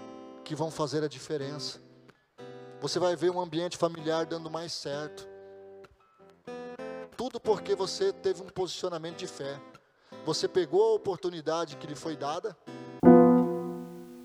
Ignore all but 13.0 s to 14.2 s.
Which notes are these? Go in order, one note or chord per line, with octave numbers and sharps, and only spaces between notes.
F3 B3 F4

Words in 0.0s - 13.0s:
que vão fazer a diferença. Você vai ver um ambiente familiar dando mais certo. Tudo porque você teve um posicionamento de fé. Você pegou a oportunidade que lhe foi dada